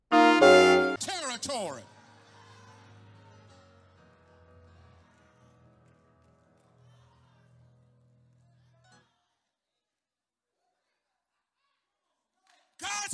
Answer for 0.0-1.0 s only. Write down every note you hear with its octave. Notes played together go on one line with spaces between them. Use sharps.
A#3 D#4 F4
F#2 G#4 C#5 F5 G5